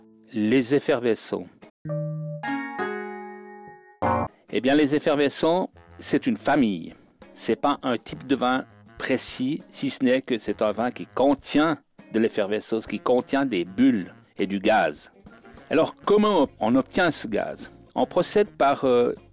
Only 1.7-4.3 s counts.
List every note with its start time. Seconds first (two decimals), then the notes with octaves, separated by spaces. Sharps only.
1.85 D#3 D5
2.43 A#3 C#4 G#5 A#6
2.79 G#3 F#4 G#4
4.02 F#2 A#2 F#3 D4 C5 D5 C6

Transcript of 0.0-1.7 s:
Les effervescents.